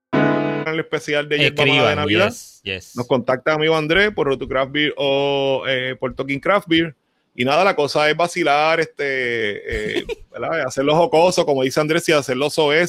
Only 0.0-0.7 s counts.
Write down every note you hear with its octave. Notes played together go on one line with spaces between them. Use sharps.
D3 G#3 B3 E4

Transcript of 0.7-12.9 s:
en el especial de Yerba de Navidad, yes, yes. nos contacta amigo Andrés por Roto Craft Beer o eh, por Talking Craft Beer. Y nada, la cosa es vacilar, este, eh, hacerlo jocoso, como dice Andrés, y hacerlo soez,